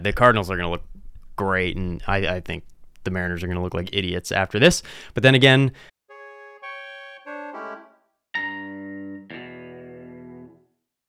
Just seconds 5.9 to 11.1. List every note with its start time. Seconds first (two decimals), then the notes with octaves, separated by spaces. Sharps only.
6.09 G#4 C#5
6.63 C#5 G5 C#6
7.26 D4 C5 C#5
7.53 G#3 A3 C#4 E4 G4
8.35 G2 A#5
9.31 E2 B2